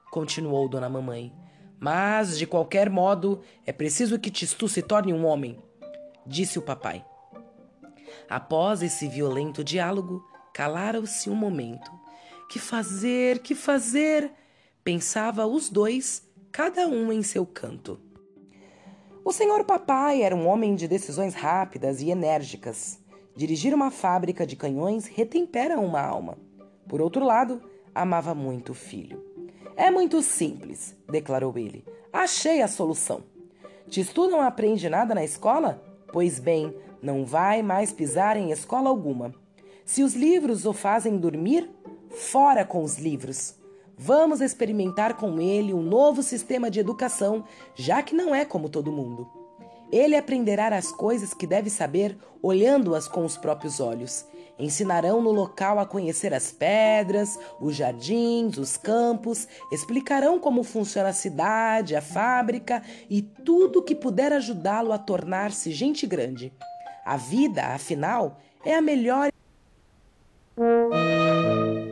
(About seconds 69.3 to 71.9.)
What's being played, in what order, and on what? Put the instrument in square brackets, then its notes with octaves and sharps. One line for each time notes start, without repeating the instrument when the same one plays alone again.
[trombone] A#3
[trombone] E3 [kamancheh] D#5
[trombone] A2